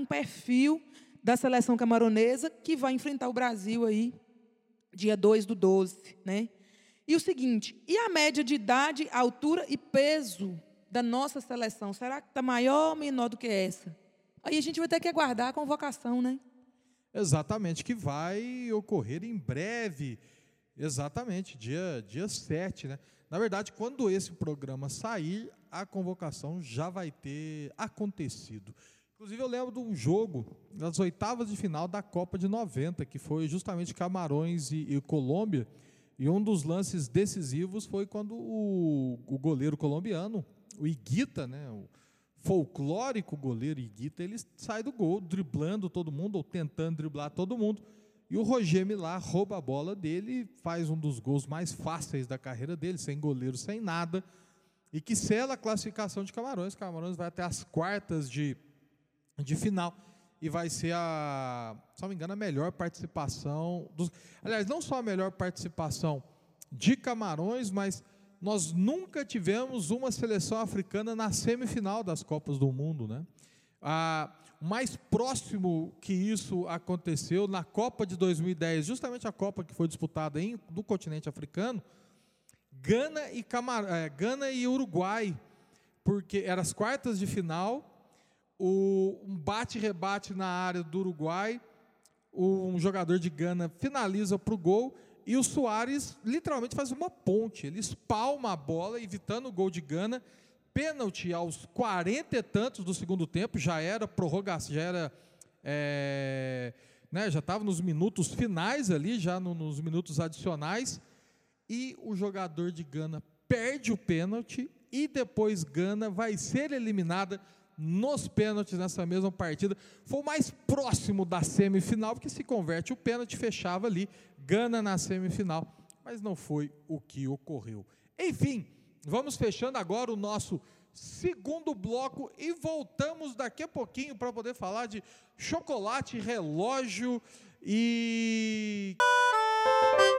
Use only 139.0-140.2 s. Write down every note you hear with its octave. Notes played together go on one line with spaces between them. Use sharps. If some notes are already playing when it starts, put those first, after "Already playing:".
Already playing: B4 D5
A4
C5
C5
D5
G4 C5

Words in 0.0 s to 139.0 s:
um perfil da seleção camaronesa que vai enfrentar o Brasil aí, dia 2 do 12. Né? E o seguinte, e a média de idade, altura e peso da nossa seleção? Será que está maior ou menor do que essa? Aí a gente vai ter que aguardar a convocação, né? Exatamente, que vai ocorrer em breve. Exatamente, dia, dia 7, né? Na verdade, quando esse programa sair, a convocação já vai ter acontecido. Inclusive, eu lembro de um jogo das oitavas de final da Copa de 90, que foi justamente Camarões e, e Colômbia. E um dos lances decisivos foi quando o, o goleiro colombiano, o Iguita, né? O, folclórico goleiro Iguita, ele sai do gol, driblando todo mundo, ou tentando driblar todo mundo. E o Roger Milá rouba a bola dele, faz um dos gols mais fáceis da carreira dele, sem goleiro, sem nada, e que sela a classificação de Camarões. Camarões vai até as quartas de, de final e vai ser a, se não me engano, a melhor participação dos. Aliás, não só a melhor participação de Camarões, mas nós nunca tivemos uma seleção africana na semifinal das Copas do Mundo, né? Ah, mais próximo que isso aconteceu na Copa de 2010, justamente a Copa que foi disputada em, no continente africano, Gana e, Camar eh, Gana e Uruguai, porque eram as quartas de final, o, um bate-rebate na área do Uruguai, um jogador de Gana finaliza para o gol e o Soares literalmente faz uma ponte. Ele espalma a bola, evitando o gol de Gana. Pênalti aos 40 e tantos do segundo tempo, já era prorrogação, já era. é, né, já estava nos minutos finais ali, já no- nos minutos adicionais. E o jogador de Gana perde o pênalti e depois Gana vai ser eliminada nos pênaltis nessa mesma partida. Foi o mais próximo da semifinal, porque se converte o pênalti, fechava ali, Gana na semifinal, mas não foi o que ocorreu. Enfim, vamos fechando agora o nosso segundo bloco e voltamos daqui a pouquinho para poder falar de chocolate, relógio e